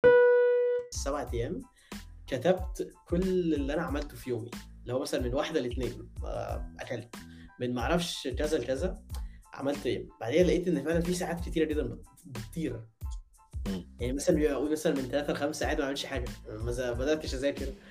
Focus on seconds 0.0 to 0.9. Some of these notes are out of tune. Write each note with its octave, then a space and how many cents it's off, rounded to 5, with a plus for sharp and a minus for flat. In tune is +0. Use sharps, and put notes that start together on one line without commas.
B4 -20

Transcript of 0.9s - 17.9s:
سبع أيام كتبت كل اللي أنا عملته في يومي اللي هو مثلا من واحدة لاثنين أكلت من معرفش كذا لكذا عملت إيه. بعدين لقيت إن فعلا في ساعات كتيرة جدا بت- بتطير. يعني مثلا بيبقى أقول مثلا من ثلاثة لخمس ساعات ما بعملش حاجة. ما بدأتش أذاكر